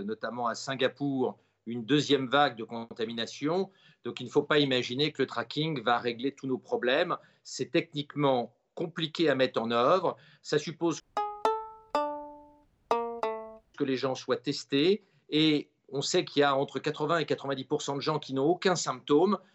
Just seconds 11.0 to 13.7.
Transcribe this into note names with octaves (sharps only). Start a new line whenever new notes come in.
G#4
A4
D4
A#3
A3